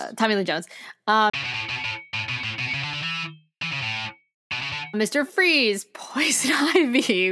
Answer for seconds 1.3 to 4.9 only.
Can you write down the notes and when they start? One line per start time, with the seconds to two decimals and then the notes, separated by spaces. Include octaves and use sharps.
1.34 C#3
1.45 B2
1.54 A2
1.69 B2
1.85 A2
2.14 A2
2.29 B2
2.44 A2
2.59 B2
2.74 C#3
2.83 D3
2.94 D3
3.03 E3
3.63 E3
3.73 C#3
3.83 A2
4.52 B2
4.63 C#3
4.72 D3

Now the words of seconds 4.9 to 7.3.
Mr. Freeze, Poison Ivy,